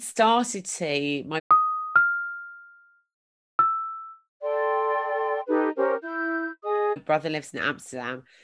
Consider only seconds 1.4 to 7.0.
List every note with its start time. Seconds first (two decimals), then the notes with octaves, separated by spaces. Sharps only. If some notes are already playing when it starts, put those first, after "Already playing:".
1.51 D#6
1.96 F6
3.59 E6
4.42 A4 D5 G5 C6
5.48 D#4 G4 A4 B4
5.76 C#4 G4 A#4 C5
6.02 E4 G6
6.64 G#4 D#5 D#6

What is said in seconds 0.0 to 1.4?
started to, my